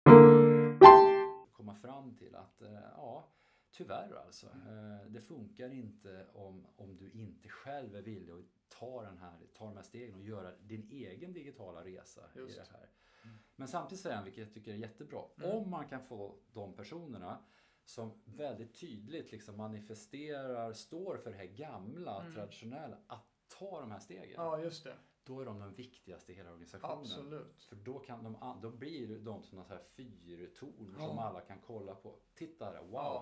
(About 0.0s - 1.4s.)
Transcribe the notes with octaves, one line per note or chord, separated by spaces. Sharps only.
D3 A#3
G4 G5 A5 C6